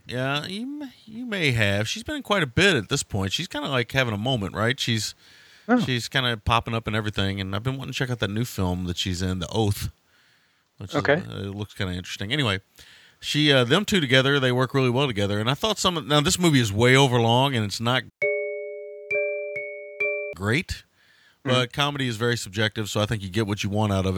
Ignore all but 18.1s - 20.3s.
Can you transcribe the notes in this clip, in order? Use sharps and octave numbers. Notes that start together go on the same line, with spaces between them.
G#4 D5 C#7
G#4 D5 D7
C#7
G#4 D5 D7